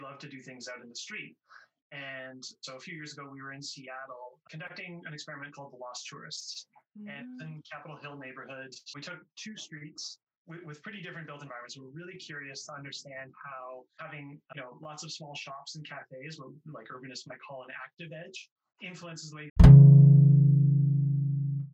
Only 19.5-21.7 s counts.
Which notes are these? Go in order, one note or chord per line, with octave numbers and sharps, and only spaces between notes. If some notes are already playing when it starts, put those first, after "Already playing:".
C#3 E3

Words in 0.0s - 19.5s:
love to do things out in the street. And so a few years ago, we were in Seattle conducting an experiment called the Lost Tourists. Mm-hmm. And in Capitol Hill neighborhood, we took two streets with, with, pretty different built environments. We're really curious to understand how having you know lots of small shops and cafes, what like urbanists might call an active edge, influences the way